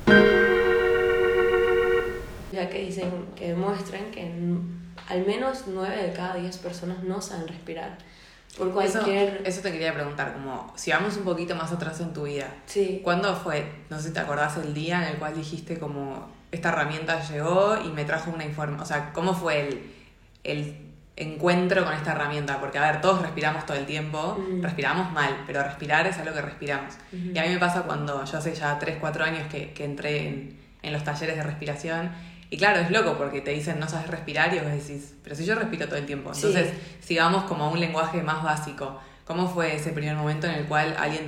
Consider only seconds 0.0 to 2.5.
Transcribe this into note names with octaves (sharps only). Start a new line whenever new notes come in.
G#3 F#4 A#4 G6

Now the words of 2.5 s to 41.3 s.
ya que dicen que demuestran que al menos 9 de cada 10 personas no saben respirar. por cualquier... Eso, te quería preguntar, como si vamos un poquito más atrás en tu vida. Sí. ¿Cuándo fue, no sé si te acordás el día en el cual dijiste como esta herramienta llegó y me trajo una información? O sea, ¿cómo fue el, el encuentro con esta herramienta? Porque, a ver, todos respiramos todo el tiempo, Mm. respiramos mal, pero respirar es algo que respiramos. Y a mí me pasa cuando yo hace ya 3, 4 años que, que entré en, en los talleres de respiración. Y claro, es loco porque te dicen no sabes respirar y vos decís, pero si yo respiro todo el tiempo. Sí. Entonces, sigamos como a un lenguaje más básico. ¿Cómo fue ese primer momento en el cual alguien